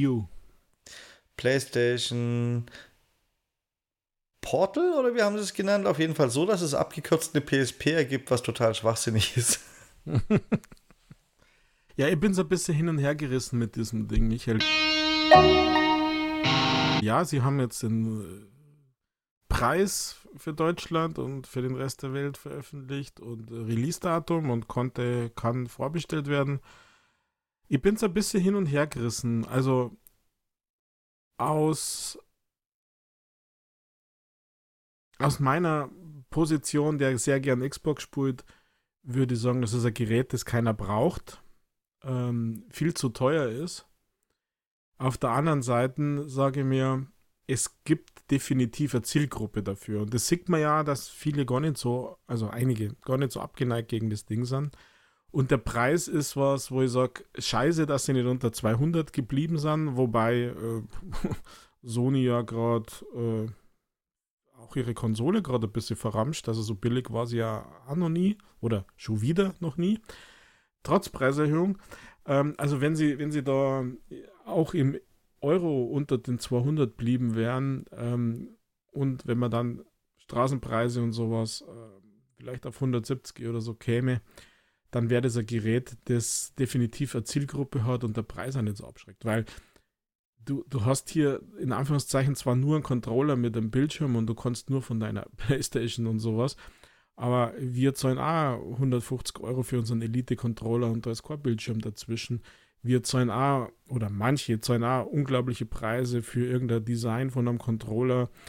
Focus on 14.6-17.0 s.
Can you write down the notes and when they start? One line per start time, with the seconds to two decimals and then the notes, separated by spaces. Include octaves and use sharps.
14.61 D#4
15.31 D#2 F#4 D#5
15.75 A#5
16.45 C3 D#3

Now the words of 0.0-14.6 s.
Q. PlayStation Portal oder wie haben sie es genannt? Auf jeden Fall so, dass es abgekürzt eine PSP ergibt, was total schwachsinnig ist. ja, ich bin so ein bisschen hin und her gerissen mit diesem Ding, Michael.